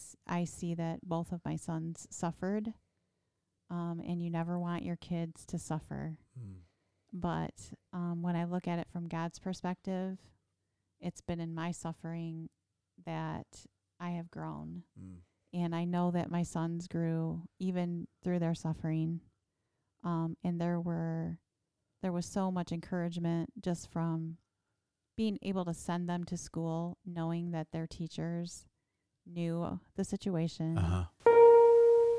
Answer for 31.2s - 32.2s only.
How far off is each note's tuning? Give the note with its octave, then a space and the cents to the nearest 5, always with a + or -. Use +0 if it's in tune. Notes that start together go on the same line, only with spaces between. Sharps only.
A#4 +5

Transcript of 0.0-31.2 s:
I see that both of my sons suffered. Um, and you never want your kids to suffer. But um, when I look at it from God's perspective, it's been in my suffering that I have grown. Mm. And I know that my sons grew even through their suffering. Um, and there were there was so much encouragement just from being able to send them to school, knowing that their teachers knew the situation, Uh-huh.